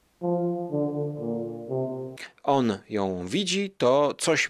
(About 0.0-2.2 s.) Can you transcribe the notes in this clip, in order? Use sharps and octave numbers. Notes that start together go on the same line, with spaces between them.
F3
D3
A#2
C3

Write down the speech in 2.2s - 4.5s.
on ją widzi, to coś